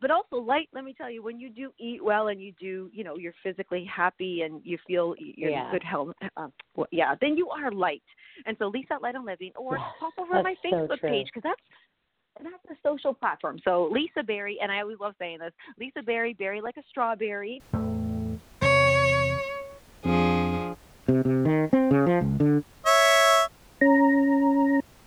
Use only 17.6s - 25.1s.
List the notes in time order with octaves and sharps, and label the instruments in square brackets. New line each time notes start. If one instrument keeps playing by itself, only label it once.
[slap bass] E2 A2 A3
[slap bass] E2 C3 [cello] C#5
[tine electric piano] F2 [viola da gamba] F3 D4 G#4
[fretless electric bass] C3
C3
D#3
C4
C#3
F3
C#2
D3
[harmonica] C#5 E5
[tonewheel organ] C#4 A#5